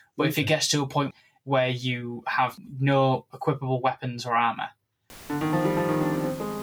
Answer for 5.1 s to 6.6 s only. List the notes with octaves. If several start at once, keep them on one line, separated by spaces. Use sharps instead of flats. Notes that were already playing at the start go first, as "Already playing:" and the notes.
D3
D#3
F3
G3
F3
D#3
D4
C4
C4
G#3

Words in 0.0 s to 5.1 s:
But if it gets to a point where you have no equipable weapons or armor,